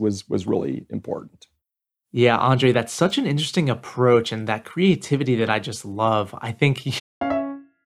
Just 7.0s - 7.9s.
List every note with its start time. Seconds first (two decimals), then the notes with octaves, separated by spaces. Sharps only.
7.21 C#4 F5
7.30 E5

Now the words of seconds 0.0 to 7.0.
was was really important. Yeah, Andrei, that's such an interesting approach and that creativity that I just love. I think,